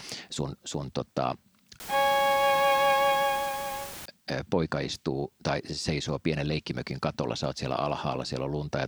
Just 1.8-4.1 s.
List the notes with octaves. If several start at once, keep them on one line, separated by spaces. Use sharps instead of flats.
C#5 G#5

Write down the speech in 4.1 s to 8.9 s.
poika istuu tai seisoo pienen leikkimökin katolla, sä oot siellä alhaalla, siellä on lunta ja